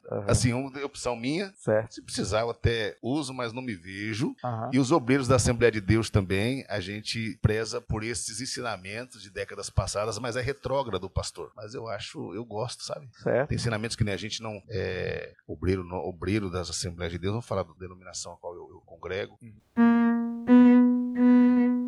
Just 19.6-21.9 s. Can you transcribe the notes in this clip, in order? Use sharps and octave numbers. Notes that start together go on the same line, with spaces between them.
A#3
B3
B3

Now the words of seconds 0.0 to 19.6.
Aham. Assim, uma opção minha. Certo. Se precisar, eu até uso, mas não me vejo. Aham. E os obreiros da Assembleia de Deus também, a gente preza por esses ensinamentos de décadas passadas, mas é retrógrado o pastor. Mas eu acho, eu gosto, sabe? Certo. Tem ensinamentos que nem a gente não é obreiro, não- obreiro das Assembleias de Deus, vamos falar da denominação a qual eu, eu congrego, Uhum.